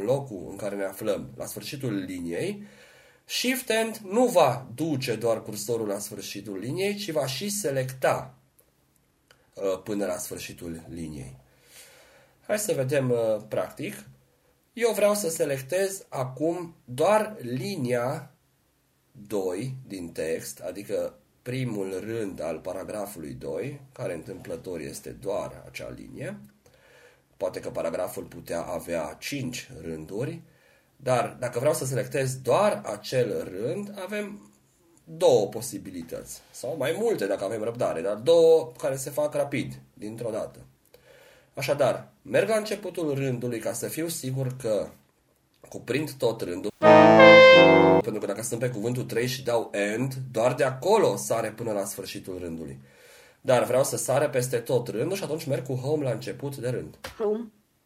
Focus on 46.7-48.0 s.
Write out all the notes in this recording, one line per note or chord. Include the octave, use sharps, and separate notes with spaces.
A2 E3 D#4
C5
F#2 E3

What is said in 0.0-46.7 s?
locul în care ne aflăm, la sfârșitul liniei, Shift-End nu va duce doar cursorul la sfârșitul liniei, ci va și selecta uh, până la sfârșitul liniei. Hai să vedem uh, practic. Eu vreau să selectez acum doar linia 2 din text, adică primul rând al paragrafului 2, care întâmplător este doar acea linie. Poate că paragraful putea avea 5 rânduri, dar dacă vreau să selectez doar acel rând, avem două posibilități, sau mai multe dacă avem răbdare, dar două care se fac rapid, dintr-o dată. Așadar, merg la începutul rândului ca să fiu sigur că cuprind tot rândul,